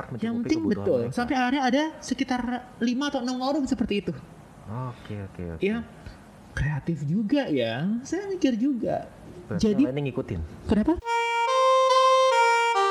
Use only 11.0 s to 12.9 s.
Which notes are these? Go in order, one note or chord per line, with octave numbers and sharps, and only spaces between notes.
A#4
C5
C5
A#4
G4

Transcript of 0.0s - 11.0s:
harus yang penting betul. mereka. sampai akhirnya ada sekitar 5 atau enam orang seperti itu. Oke oke oke. ya kreatif juga ya. Saya mikir juga. Berarti jadi yang lainnya ngikutin. kenapa?